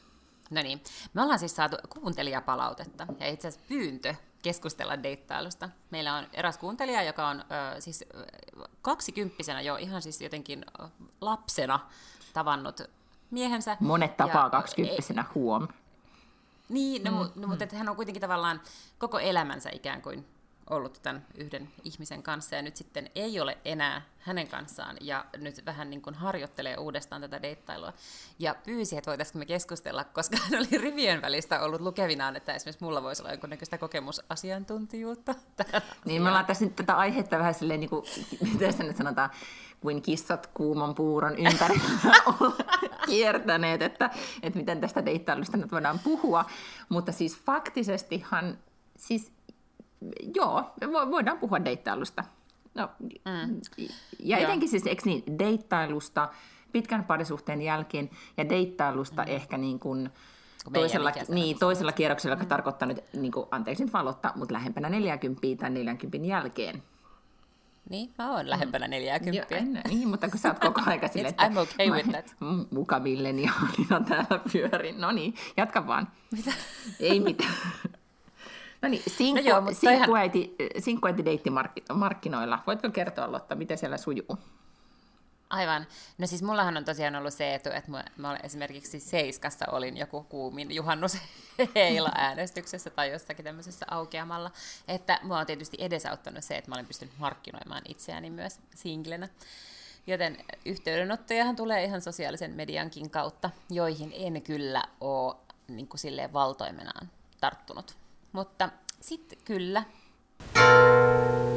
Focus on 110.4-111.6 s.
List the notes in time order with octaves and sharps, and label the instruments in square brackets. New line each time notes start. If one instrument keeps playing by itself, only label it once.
[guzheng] B2 F4 F#4 A4 A#4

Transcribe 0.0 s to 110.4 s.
No niin, me ollaan siis saatu kuuntelijapalautetta ja itse asiassa pyyntö keskustella deittailusta. Meillä on eräs kuuntelija, joka on ö, siis kaksikymppisenä jo ihan siis jotenkin lapsena tavannut miehensä. Monet tapaa kaksikymppisenä, huom. Niin, no, mm, no, mm. mutta että hän on kuitenkin tavallaan koko elämänsä ikään kuin ollut tämän yhden ihmisen kanssa ja nyt sitten ei ole enää hänen kanssaan ja nyt vähän niin kuin harjoittelee uudestaan tätä deittailua. Ja pyysi, että voitaisiinko me keskustella, koska hän oli rivien välistä ollut lukevinaan, että esimerkiksi mulla voisi olla jonkunnäköistä kokemusasiantuntijuutta. Niin, me ollaan tässä nyt tätä aihetta vähän silleen, niin kuin, miten se nyt sanotaan, kuin kissat kuuman puuron ympärillä kiertäneet, että, että miten tästä deittailusta nyt voidaan puhua. Mutta siis faktisestihan, siis joo, voidaan puhua deittailusta. No, mm. Ja etenkin siis, eikö niin, deittailusta pitkän parisuhteen jälkeen ja deittailusta mm. ehkä niin kuin, toisella, niin, toisella kierroksella, joka mm. tarkoittaa nyt, niin kuin, anteeksi nyt valottaa, mutta lähempänä 40 tai 40 jälkeen. Niin, mä oon lähempänä 40. Mm. Joo, niin, mutta kun sä oot koko ajan silleen, että I'm okay with that. muka milleniaalina täällä pyörin. No niin, jatka vaan. Mitä? Ei mitään. No niin, sinkku, no joo, mutta sinkkuäiti, sinkkuäiti deittimarkkinoilla. Voitko kertoa, Lotta, miten siellä sujuu? Aivan. No siis mullahan on tosiaan ollut se etu, että mä, mä esimerkiksi Seiskassa olin joku kuumin juhannus heila-äänestyksessä tai jossakin tämmöisessä aukeamalla. Että mua on tietysti edesauttanut se, että mä olen pystynyt markkinoimaan itseäni myös singlenä. Joten yhteydenottojahan tulee ihan sosiaalisen mediankin kautta, joihin en kyllä ole niin kuin silleen valtoimenaan tarttunut. Mutta sitten kyllä,